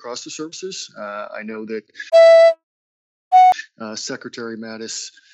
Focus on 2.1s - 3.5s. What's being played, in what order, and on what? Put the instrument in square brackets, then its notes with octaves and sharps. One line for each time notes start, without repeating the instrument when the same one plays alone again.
[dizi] E5
F#5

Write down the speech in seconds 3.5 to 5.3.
uh, Secretary Mattis